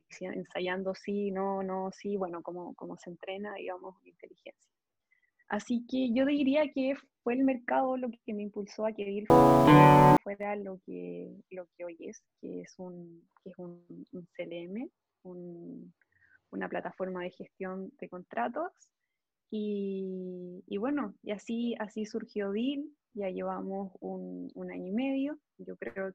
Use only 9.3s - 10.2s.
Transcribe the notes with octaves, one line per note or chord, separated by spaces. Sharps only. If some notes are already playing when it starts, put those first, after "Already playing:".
Already playing: C#3 E3 B3 E4
D3 F#3 B3 D4